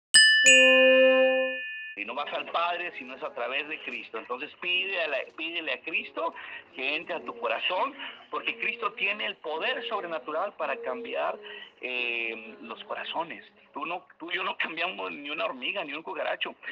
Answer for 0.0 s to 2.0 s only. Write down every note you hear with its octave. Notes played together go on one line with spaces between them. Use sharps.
A6 F#7
C4 C5 D#7 F7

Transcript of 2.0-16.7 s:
Y no vas al Padre si no es a través de Cristo. Entonces pídele, pídele a Cristo que entre a tu corazón, porque Cristo tiene el poder sobrenatural para cambiar eh, los corazones. Tú, no, tú y yo no cambiamos ni una hormiga ni un cucaracho,